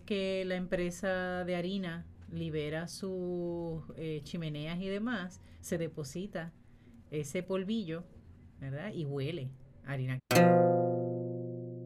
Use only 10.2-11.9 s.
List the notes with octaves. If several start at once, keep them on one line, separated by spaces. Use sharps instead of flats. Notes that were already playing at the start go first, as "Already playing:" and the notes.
B2 F3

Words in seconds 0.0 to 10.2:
que la empresa de harina libera sus eh, chimeneas y demás, se deposita ese polvillo, ¿verdad? Y huele, harina